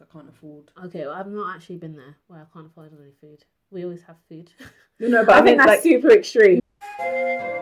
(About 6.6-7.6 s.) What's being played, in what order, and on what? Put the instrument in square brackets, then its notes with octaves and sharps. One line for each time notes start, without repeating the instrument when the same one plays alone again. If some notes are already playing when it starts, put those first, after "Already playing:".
[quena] G#5
[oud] B3 C5 [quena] F5
[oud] E3 D4 C5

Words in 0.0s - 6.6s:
I can't afford. Okay, well, I've not actually been there where I can't afford any food. We always have food. No, no, but I, I mean, think that's like, super extreme.